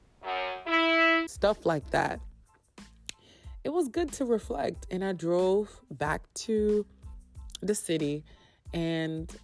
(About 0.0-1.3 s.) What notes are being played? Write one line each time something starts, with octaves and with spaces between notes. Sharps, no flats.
F#2
E4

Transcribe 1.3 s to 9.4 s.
stuff like that. It was good to reflect. And I drove back to the city and